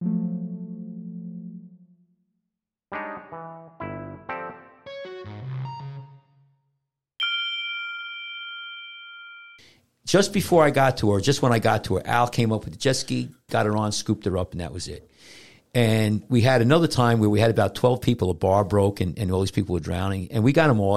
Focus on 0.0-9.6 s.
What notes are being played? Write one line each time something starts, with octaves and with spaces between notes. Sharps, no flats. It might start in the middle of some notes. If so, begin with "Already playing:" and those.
F3 F#3 A3
G3 G#3 D4 D#4 C#5
E3
G1 E4
F3 C4 G4 A4 D5
C#5
F#4
G#2
C2
A#5
C#3
F6 D7 G7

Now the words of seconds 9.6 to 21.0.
Just before I got to her, just when I got to her, Al came up with the jet ski, got her on, scooped her up, and that was it. And we had another time where we had about 12 people, a bar broke and, and all these people were drowning. And we got them all.